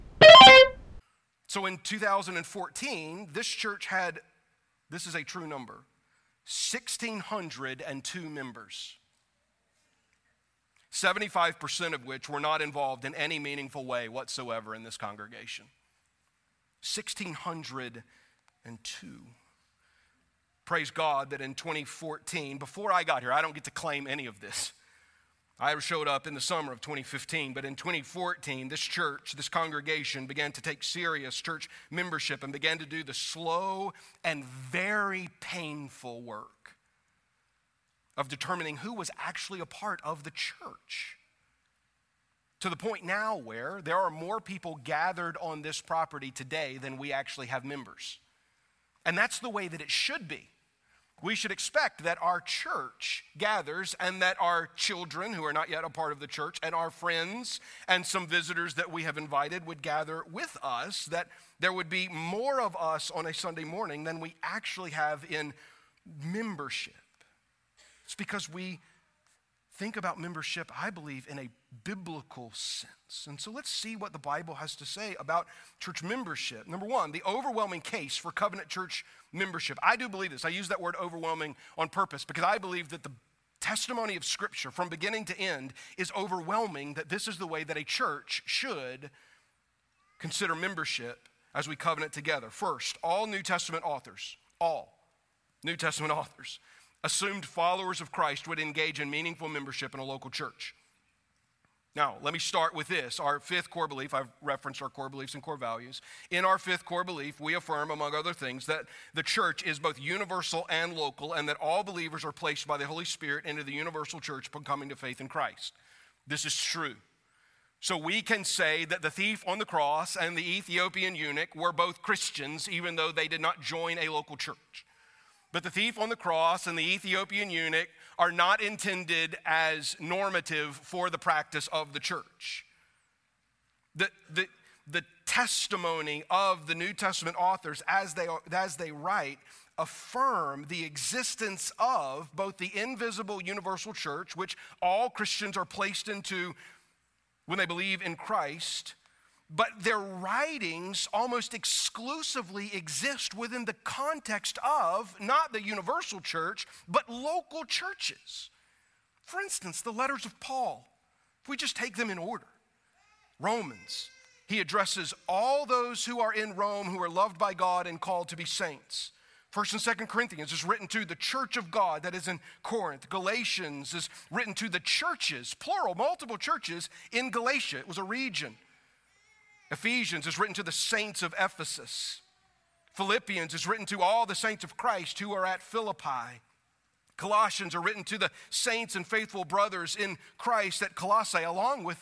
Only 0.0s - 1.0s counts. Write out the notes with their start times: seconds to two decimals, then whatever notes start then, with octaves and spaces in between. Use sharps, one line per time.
0.23 D#5
0.29 E5
0.35 C6
0.41 G5
0.47 C5